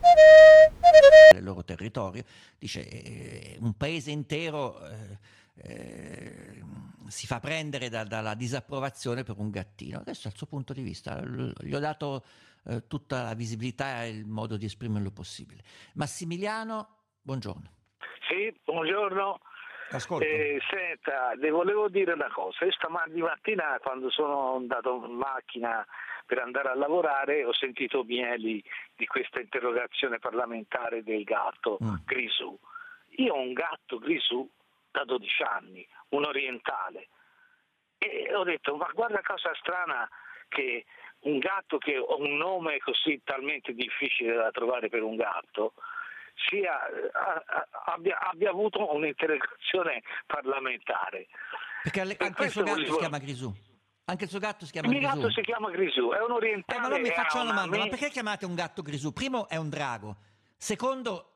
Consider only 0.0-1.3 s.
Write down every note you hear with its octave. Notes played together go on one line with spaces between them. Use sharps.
F5
D#5
F5
D#5
C#5
D#5